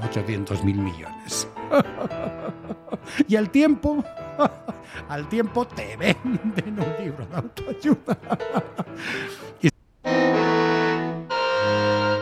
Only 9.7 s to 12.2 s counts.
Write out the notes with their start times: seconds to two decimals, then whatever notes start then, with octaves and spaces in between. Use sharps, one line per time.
10.06 E3 B3 C4 D#4
10.33 F#3 A3
11.31 C5 A#5 F6
11.55 G#2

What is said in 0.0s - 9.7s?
800 mil millones. y al tiempo al tiempo te venden un libro de autoayuda y